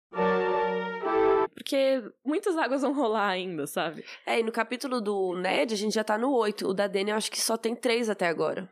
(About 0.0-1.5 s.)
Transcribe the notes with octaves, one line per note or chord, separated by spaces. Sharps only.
F#3 A#4 D5 A5
A#4
E4 G4 A4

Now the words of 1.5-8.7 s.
Porque muitas águas vão rolar ainda, sabe? É, e no capítulo do Ned, a gente já tá no 8. O da Dany, eu acho que só tem três até agora.